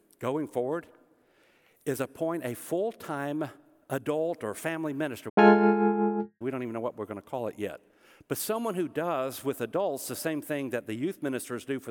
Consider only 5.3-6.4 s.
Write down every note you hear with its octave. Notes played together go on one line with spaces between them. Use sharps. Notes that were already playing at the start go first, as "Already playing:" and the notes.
G#3 F4 A4 G#5 F6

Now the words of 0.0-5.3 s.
going forward is appoint a full time adult or family minister.